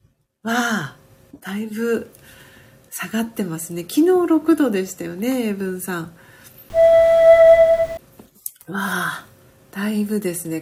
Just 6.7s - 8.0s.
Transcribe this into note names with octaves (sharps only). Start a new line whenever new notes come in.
E5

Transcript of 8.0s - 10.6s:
わあ、だいぶですね。